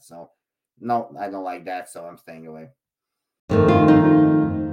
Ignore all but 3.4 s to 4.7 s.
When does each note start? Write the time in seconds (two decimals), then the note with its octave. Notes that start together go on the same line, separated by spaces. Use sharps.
3.49 F2 D#3 A3
3.68 F4
3.88 D#4